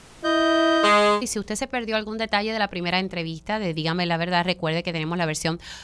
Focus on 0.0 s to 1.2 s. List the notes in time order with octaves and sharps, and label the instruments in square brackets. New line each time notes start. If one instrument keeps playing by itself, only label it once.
[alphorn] E4 [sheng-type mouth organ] D#5 G6
[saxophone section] G#3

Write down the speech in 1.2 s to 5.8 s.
Y si usted se perdió algún detalle de la primera entrevista de Dígame la Verdad, recuerde que tenemos la versión